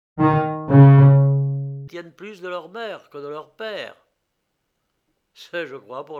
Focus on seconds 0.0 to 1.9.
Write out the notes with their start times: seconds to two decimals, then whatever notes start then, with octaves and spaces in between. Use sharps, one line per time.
0.19 D#3
0.71 C#3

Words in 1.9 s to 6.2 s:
tiennent plus de leur mère que de leur père. C'est, je crois, pour